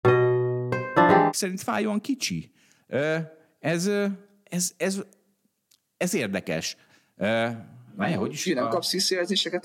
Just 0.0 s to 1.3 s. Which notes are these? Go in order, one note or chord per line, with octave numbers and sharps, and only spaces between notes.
B2 D#5
C5
F3 D4 E4
E3 G#3 G4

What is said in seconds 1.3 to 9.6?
szerint fájóan kicsi. Ez, ez, ez, ez érdekes. Várjál, hogy is? Nem kapsz visszajelzéseket